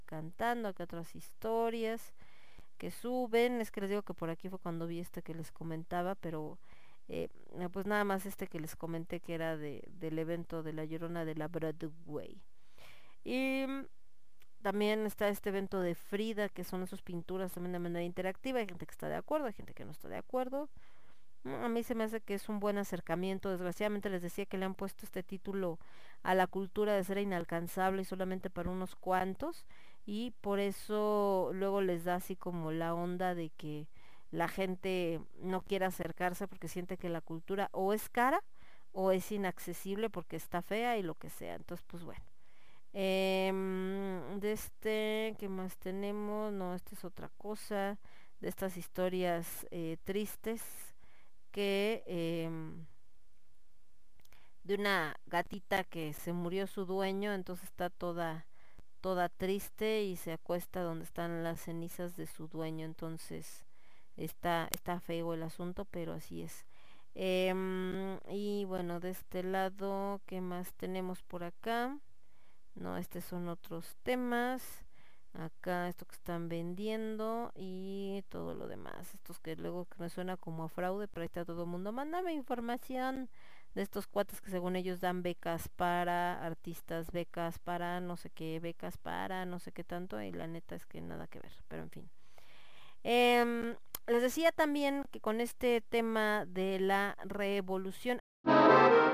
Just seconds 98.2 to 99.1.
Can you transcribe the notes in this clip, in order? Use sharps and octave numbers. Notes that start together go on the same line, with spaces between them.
C#3 A3 C4 D#4 E4
B3 G4 A4 C5
D#3 A#4